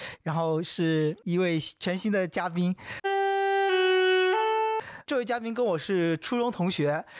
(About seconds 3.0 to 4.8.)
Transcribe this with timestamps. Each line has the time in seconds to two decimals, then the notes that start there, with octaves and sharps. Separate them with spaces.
3.05 G4
3.69 F#4
4.33 A4